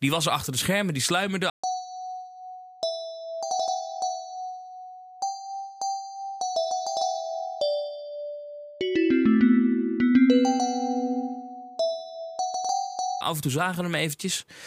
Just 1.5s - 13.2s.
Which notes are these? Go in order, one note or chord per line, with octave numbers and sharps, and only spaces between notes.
F#5
E5
G5
F#5
E5
F#5
F#5
G5
G5
F#5
E5
F#5
G5
E5
F#5
D5
F#4
E4
C4
A3
B3
B3
C4
B4
G5
F#5
E5
F#5
F#5
F#5
G5
F#5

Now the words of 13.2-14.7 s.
Af en toe zagen we hem eventjes.